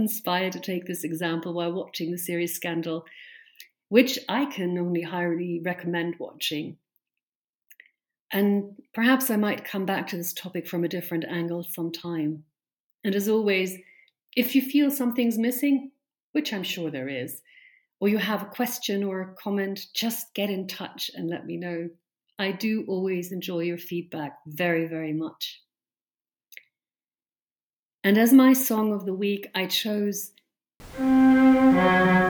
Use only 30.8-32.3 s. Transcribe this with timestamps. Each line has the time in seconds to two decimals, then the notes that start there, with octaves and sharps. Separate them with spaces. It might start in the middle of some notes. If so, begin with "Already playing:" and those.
30.98 C4
31.75 F#3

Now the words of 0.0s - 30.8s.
inspired to take this example while watching the series Scandal, which I can only highly recommend watching. And perhaps I might come back to this topic from a different angle sometime. And as always, if you feel something's missing, which I'm sure there is, or you have a question or a comment, just get in touch and let me know. I do always enjoy your feedback very, very much. And as my song of the week, I chose